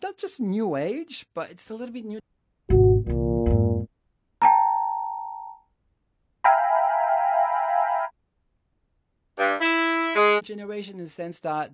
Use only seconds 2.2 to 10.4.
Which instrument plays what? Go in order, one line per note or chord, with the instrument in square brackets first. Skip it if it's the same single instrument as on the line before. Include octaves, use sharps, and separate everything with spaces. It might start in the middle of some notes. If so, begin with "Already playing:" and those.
[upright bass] G#1 B2 [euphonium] F#4
[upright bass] C2 E3 [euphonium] A#2
[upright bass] F2 G#2
[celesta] G5 A5 A#5
[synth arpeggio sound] E5 F5 G5 G#5 A#5 B5
[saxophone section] G2
E4
G#3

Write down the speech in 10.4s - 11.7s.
generation in the sense that